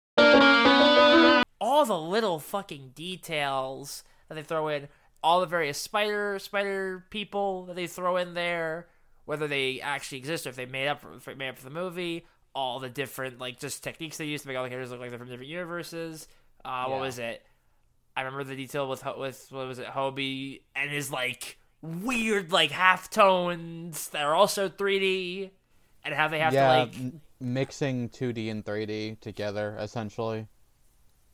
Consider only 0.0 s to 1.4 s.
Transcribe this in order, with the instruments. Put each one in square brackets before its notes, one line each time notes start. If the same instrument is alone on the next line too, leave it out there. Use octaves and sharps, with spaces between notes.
[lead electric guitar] A#3 [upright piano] D4
[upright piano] C#4
[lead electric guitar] A#3
[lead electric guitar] B3 [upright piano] C#4
[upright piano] D4
D4
E4
D4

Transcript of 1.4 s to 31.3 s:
all the little fucking details that they throw in, all the various spider spider people that they throw in there, whether they actually exist or if they made up for, made up for the movie, all the different like just techniques they use to make all the characters look like they're from different universes. Uh, What was it? I remember the detail with with what was it Hobie and his like weird like half tones that are also 3D and how they have yeah, to like m- mixing 2D and 3D together essentially.